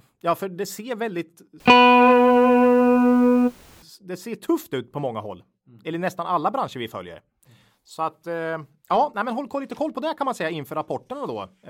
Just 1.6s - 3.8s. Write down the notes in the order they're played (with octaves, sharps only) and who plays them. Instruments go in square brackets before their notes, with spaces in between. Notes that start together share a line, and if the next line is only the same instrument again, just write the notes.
[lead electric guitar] B3 B4